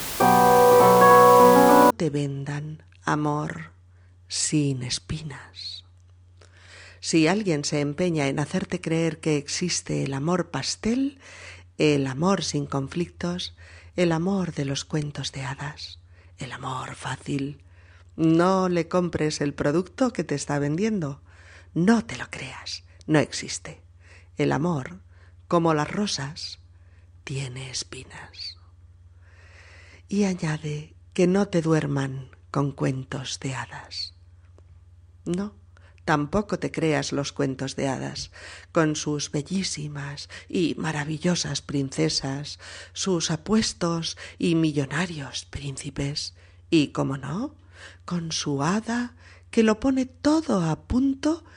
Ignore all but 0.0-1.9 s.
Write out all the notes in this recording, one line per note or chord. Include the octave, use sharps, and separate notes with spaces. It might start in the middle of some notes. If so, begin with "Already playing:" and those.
B2 F#3 B3 G4
G4
B2 F#3 B3 A4
C#5
B4
B2 F#3 B3 B4
C#4
D4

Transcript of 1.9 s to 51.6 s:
te vendan amor sin espinas. Si alguien se empeña en hacerte creer que existe el amor pastel, el amor sin conflictos, el amor de los cuentos de hadas, el amor fácil. No le compres el producto que te está vendiendo. No te lo creas. No existe. El amor, como las rosas, tiene espinas. Y añade que no te duerman con cuentos de hadas. No, Tampoco te creas los cuentos de hadas, con sus bellísimas y maravillosas princesas, sus apuestos y millonarios príncipes, y, como no, con su hada que lo pone todo a punto